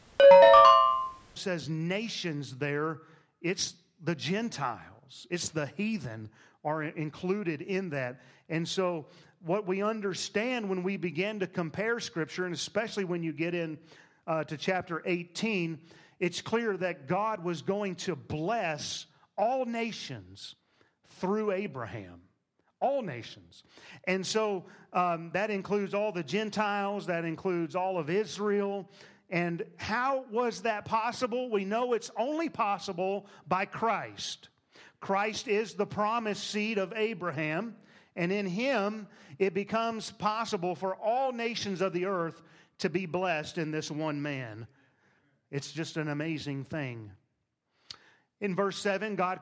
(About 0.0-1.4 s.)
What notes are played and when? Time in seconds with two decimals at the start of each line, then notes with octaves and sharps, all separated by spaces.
0.20 C#5
0.31 A#5
0.42 E5
0.54 D6
0.65 C6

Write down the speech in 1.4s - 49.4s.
says nations there, it's the Gentiles, it's the heathen are included in that. And so, what we understand when we begin to compare Scripture, and especially when you get in uh, to chapter 18, it's clear that God was going to bless all nations through Abraham. All nations. And so um, that includes all the Gentiles, that includes all of Israel. And how was that possible? We know it's only possible by Christ. Christ is the promised seed of Abraham, and in him it becomes possible for all nations of the earth to be blessed in this one man. It's just an amazing thing. In verse 7, God